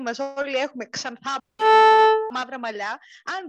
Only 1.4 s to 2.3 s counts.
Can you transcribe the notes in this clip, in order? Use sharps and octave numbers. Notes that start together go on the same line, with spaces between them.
A4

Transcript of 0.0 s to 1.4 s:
μας, όλοι έχουμε ξανθά